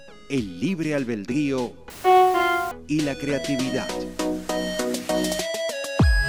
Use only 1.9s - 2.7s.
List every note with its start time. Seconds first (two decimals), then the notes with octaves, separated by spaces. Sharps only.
2.05 F#4
2.34 F4